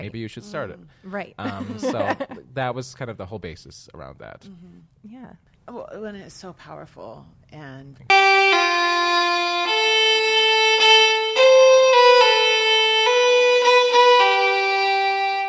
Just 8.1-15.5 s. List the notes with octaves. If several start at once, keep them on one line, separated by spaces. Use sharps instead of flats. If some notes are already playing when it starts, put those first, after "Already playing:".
Already playing: G4
F4
A4
A4
C5
B4
A4
B4
B4
B4
G4